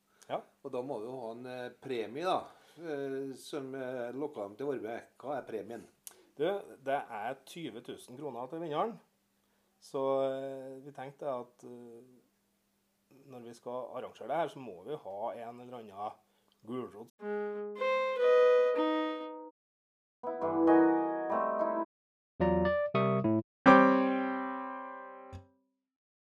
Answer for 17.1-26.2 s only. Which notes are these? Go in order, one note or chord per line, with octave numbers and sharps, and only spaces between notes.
G#3
C5
B4 D#5
D#4
B3 E4
G2 D3 E3
F#4 A#4 D#5 G#5
G3 A3 C4
D#4 E4
E2 F#3 F4 D5 A#5
D5
C3 G3 A#4 E5 C#6 D#6
A2 E4
G3 C4 C#5 G5 D6